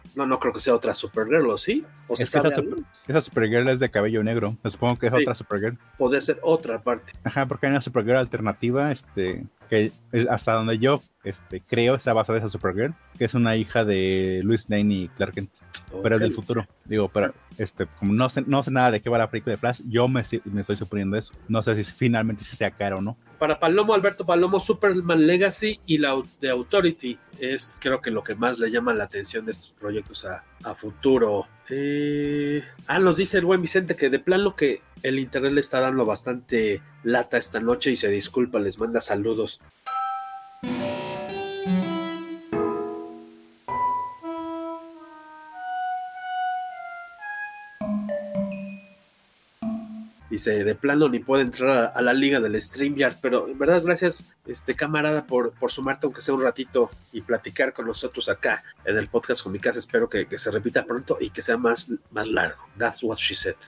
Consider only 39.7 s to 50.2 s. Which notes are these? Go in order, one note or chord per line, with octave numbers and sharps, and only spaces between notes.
G5 E6
B3 F4
F#4 D5
G4
F#3
E4
A#3 E4 F4 G#4
B5
E4
D#4
F#5
F#5
F5
G#5
G#3
D5
G3
D#7
A3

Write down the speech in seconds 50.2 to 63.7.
Dice, de plano ni puede entrar a, la liga del StreamYard, pero en verdad gracias, este camarada, por, por sumarte aunque sea un ratito y platicar con nosotros acá en el podcast con mi casa. Espero que, se repita pronto y que sea más, más largo. That's what she said.